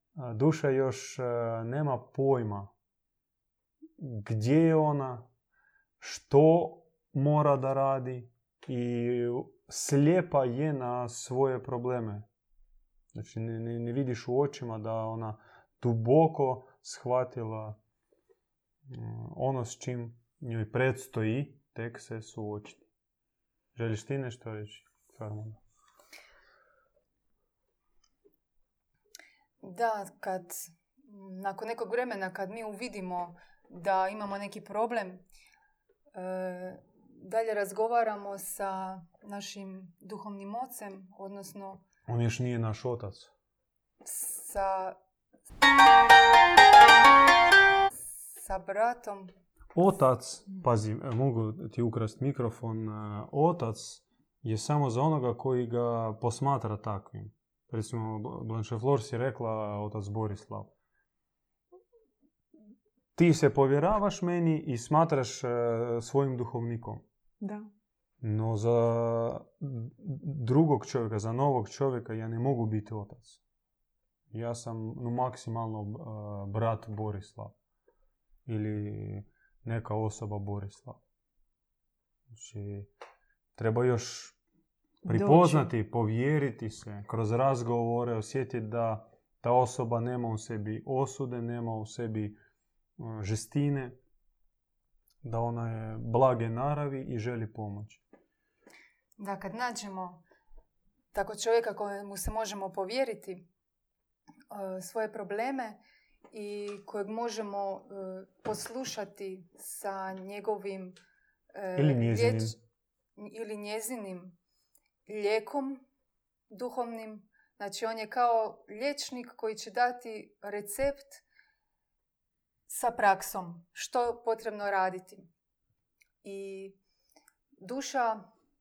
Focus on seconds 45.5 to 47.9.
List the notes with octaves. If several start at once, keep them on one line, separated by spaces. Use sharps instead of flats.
C#4 A#5
G5 A#5
A#3
A#3 G5 A#5
F4
G#4 G5 A#5
F5 G#5
A#3
G5 A#5
C#4
F4
G4